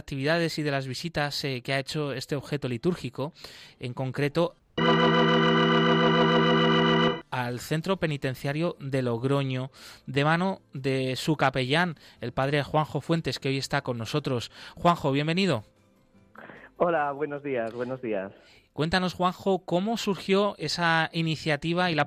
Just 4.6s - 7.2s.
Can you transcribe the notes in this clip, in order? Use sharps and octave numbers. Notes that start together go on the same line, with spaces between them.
E3 A#3 E4 G4 B4 B5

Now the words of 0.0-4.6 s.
actividades y de las visitas eh, que ha hecho este objeto litúrgico, en concreto